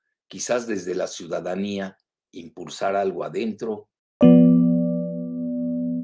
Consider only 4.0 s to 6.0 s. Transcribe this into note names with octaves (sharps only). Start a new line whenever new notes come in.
F3 B3 D5